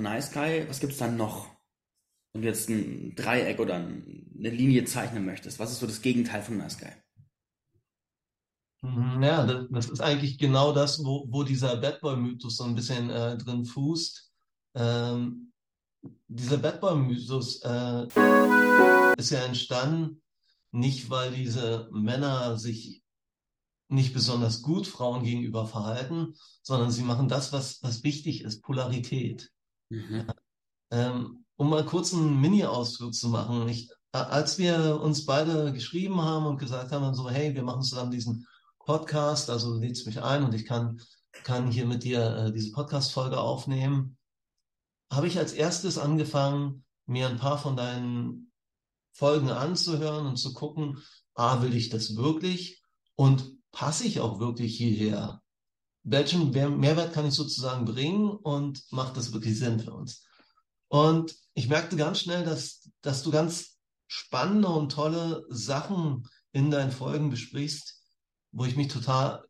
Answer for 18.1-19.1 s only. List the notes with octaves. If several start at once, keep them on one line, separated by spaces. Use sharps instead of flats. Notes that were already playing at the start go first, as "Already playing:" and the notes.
G#3 B3 D#4 C#5
B4
F#3 C#4 F#4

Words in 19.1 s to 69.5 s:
ist ja entstanden, nicht weil diese Männer sich nicht besonders gut Frauen gegenüber verhalten, sondern sie machen das, was, was wichtig ist, Polarität. Mhm. Ähm, um mal kurz einen Mini-Ausflug zu machen. Ich, als wir uns beide geschrieben haben und gesagt haben, so, hey, wir machen zusammen diesen Podcast, also lädst mich ein und ich kann, kann hier mit dir äh, diese Podcast-Folge aufnehmen, habe ich als erstes angefangen, mir ein paar von deinen Folgen anzuhören und zu gucken, ah, will ich das wirklich und passe ich auch wirklich hierher? Welchen Mehr- Mehrwert kann ich sozusagen bringen und macht das wirklich Sinn für uns? Und ich merkte ganz schnell, dass, dass du ganz spannende und tolle Sachen in deinen Folgen besprichst, wo ich mich total